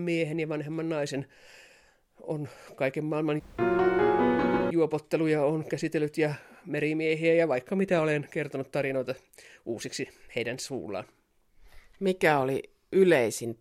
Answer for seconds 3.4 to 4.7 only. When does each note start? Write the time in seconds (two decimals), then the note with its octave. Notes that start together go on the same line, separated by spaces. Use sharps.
3.58 A#2 F#3 F4
3.79 F#4
3.99 A#2 F#3 G#4
4.19 B3
4.39 A#2 F#3 C#4
4.54 C#4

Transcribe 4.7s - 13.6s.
juopotteluja, on käsitellyt ja merimiehiä ja vaikka mitä olen kertonut tarinoita uusiksi heidän suullaan. Mikä oli yleisin